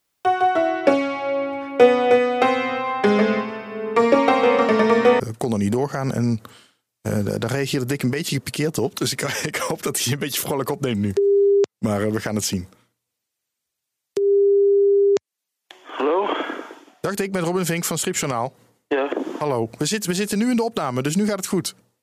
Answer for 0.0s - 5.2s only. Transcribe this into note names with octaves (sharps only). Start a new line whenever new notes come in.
F#4
F#4
E4
C#4
B3
B3
C4
G#3
A3
A#3
C#4
C4
B3
A#3
A3
A3
A#3
B3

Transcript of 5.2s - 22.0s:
kon er niet doorgaan. En daar reageerde Dick een beetje gepikeerd op. Dus ik, ik hoop dat hij een beetje vrolijk opneemt nu. Maar eh, we gaan het zien. Hallo? Dag Dick, met Robin Vink van Stripjournaal. Ja, Hallo. We zitten, we zitten nu in de opname, dus nu gaat het goed.